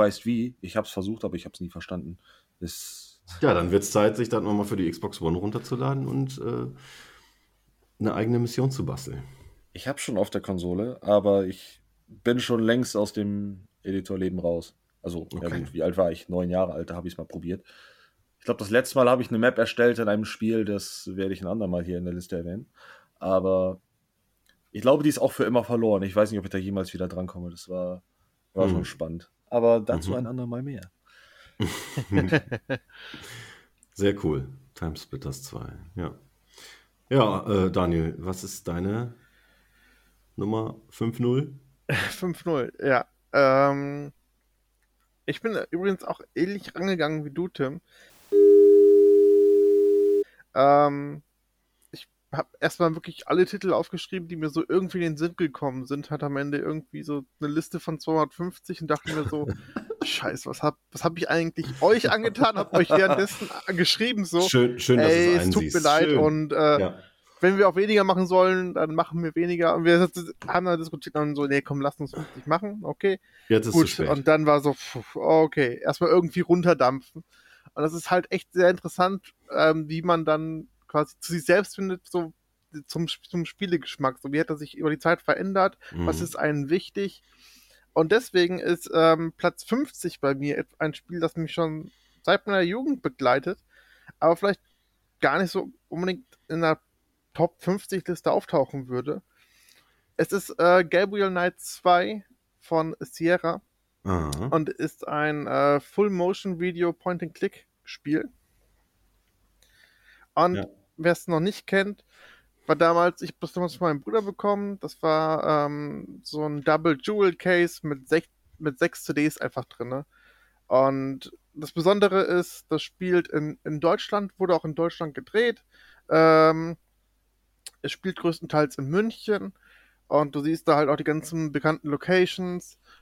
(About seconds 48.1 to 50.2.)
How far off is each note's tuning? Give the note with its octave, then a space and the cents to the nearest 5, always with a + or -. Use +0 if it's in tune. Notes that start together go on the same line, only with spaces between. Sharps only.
D#4 +0 G#4 -40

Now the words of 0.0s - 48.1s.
weißt wie. Ich habe es versucht, aber ich habe es nie verstanden. Das ja, dann wird es Zeit, sich dann nochmal für die Xbox One runterzuladen und äh, eine eigene Mission zu basteln. Ich habe schon auf der Konsole, aber ich bin schon längst aus dem Editorleben raus. Also, okay. ja gut, wie alt war ich? Neun Jahre alt, da habe ich es mal probiert. Ich glaube, das letzte Mal habe ich eine Map erstellt in einem Spiel, das werde ich ein andermal hier in der Liste erwähnen. Aber ich glaube, die ist auch für immer verloren. Ich weiß nicht, ob ich da jemals wieder drankomme. Das war, war hm. schon spannend. Aber dazu mhm. ein andermal mehr. Sehr cool. Timesplitters 2, ja. Ja, äh, Daniel, was ist deine Nummer 5-0? 5-0, ja. Ähm, ich bin übrigens auch ähnlich rangegangen wie du, Tim.